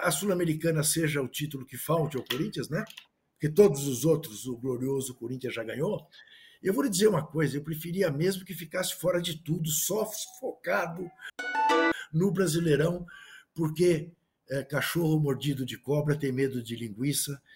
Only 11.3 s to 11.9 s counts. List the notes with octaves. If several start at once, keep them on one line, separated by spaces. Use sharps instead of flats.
F#5
A5
E4 B4 D5 B5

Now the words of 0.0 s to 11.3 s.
a Sul-Americana seja o título que falte ao Corinthians, né? Porque todos os outros, o glorioso Corinthians já ganhou. Eu vou lhe dizer uma coisa: eu preferia mesmo que ficasse fora de tudo, só focado